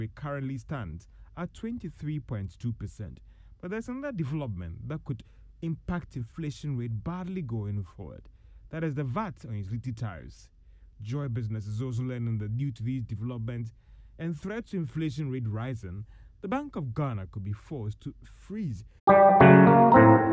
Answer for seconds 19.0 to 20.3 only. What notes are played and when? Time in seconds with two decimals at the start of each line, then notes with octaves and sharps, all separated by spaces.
19.07 G3 G4
19.40 C#3 F#3 A3 F#4
19.67 A#3
19.92 A2 C4 A#5